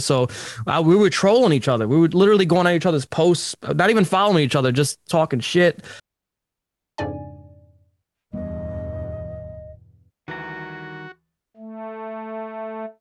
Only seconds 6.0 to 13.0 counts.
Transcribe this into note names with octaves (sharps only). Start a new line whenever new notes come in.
F2 G#2 C#3 D4 D5 G#5
D1 E2 G2 B2 G3 B3 D#5
D2 D#3 E3 G3 F#4 A#5
A3